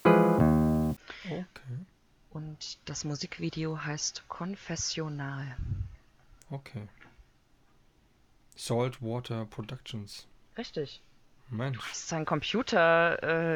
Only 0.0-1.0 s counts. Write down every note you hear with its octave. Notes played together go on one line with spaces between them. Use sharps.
E3 F3 G#3 G#4 B4
D#2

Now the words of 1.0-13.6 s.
Okay. Und das Musikvideo heißt Konfessional. Okay. Saltwater Productions. Richtig. Mensch. Du hast dein Computer